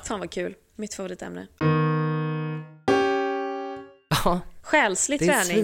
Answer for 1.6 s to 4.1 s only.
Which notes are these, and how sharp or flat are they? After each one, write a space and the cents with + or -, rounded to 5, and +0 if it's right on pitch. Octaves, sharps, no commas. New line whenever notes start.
D#3 -5 B3 +0
C#4 +0 G4 +0